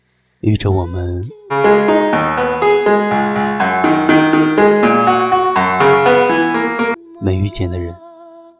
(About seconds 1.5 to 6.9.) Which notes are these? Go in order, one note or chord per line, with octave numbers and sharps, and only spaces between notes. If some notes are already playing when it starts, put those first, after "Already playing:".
Already playing: C#3
G#3
D#4
D#2
B3
G#4
G#3
C#2
C#2
F#2
D#3
D#3
D#3
G#3
A#2
F#4
F#4
F#2
C#3
B3
E3
A#3
A#3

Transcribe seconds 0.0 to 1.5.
遇着我们